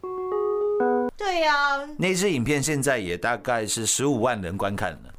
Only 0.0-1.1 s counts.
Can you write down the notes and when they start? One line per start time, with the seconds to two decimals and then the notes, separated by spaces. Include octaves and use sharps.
0.04 F#4
0.18 F#4
0.32 G#4
0.61 G#4
0.80 B3 B4